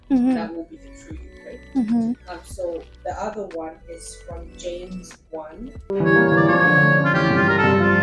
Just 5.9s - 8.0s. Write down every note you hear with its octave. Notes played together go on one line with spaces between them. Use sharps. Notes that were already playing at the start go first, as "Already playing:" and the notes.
Already playing: G3
E3 C#5
A#3
C#5
E3
D5
F3 C#5
D3
A3
C#4
F4
E3 G4
G2
F4
G3 A#4
A4
G2
F3 F4